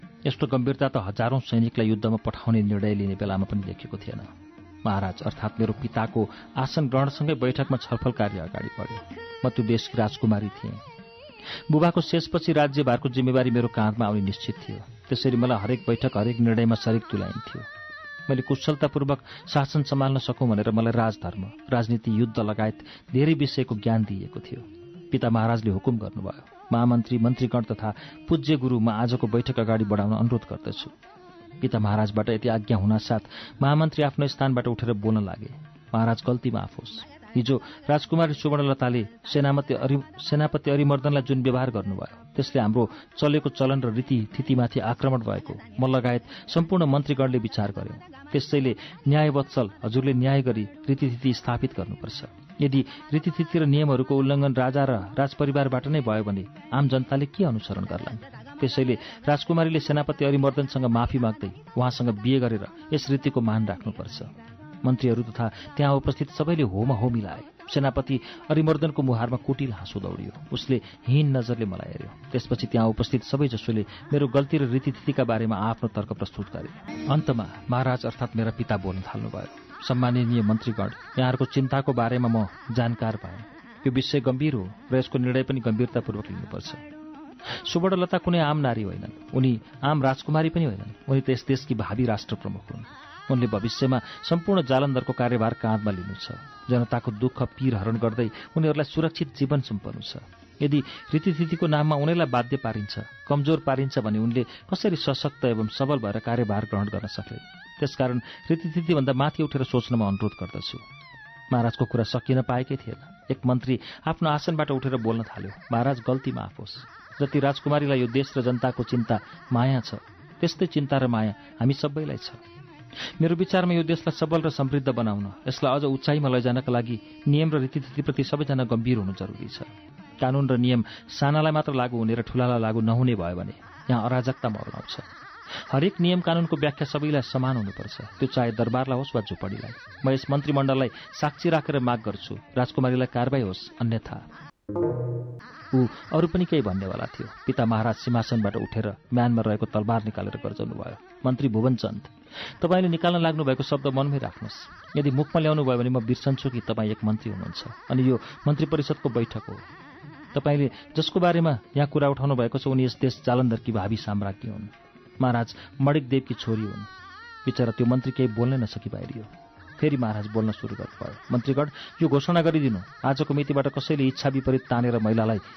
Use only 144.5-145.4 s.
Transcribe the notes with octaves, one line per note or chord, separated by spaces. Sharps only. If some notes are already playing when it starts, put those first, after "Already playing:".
G#2
F3
D#3
B2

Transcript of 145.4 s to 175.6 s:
ऊ अरू पनि केही भन्नेवाला थियो। पिता महाराज सिंहासनबाट उठेर म्यानमा रहेको तलवार निकालेर गर्जाउनु भयो मन्त्री भुवनचन्द तपाईँले निकाल्न लाग्नुभएको शब्द मनमै राख्नुहोस्। यदि मुखमा ल्याउनु भयो भने म बिर्सन्छु कि तपाईँ एक मन्त्री हुनुहुन्छ। अनि यो मन्त्री परिषदको बैठक हो। तपाईँले जसको बारेमा यहाँ कुरा उठाउनु भएको छ उनी यस देश जालन्धरकी भावी साम्राज्ञी हुन्। महाराज मणिक देवकी छोरी हुन्। बिचरा त्यो मन्त्री केही बोल्नै नसकी बाहिरियो फेरि महाराज बोल्न सुरु गर्नुभयो मन्त्रीगण यो घोषणा गरिदिनु। आजको मितिबाट कसैले इच्छा विपरीत तानेर महिलालाई